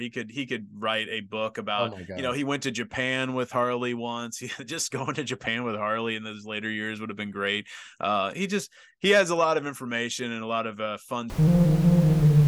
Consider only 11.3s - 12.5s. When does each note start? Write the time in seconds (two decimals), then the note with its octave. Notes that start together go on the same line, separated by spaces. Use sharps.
11.38 D#3
11.47 F3
11.66 D#3
11.85 F3
12.03 D#3
12.22 D3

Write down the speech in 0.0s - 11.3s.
He could he could write a book about Oh you know he went to Japan with Harley once. just going to Japan with Harley in those later years would have been great. Uh, he just he has a lot of information and a lot of uh, fun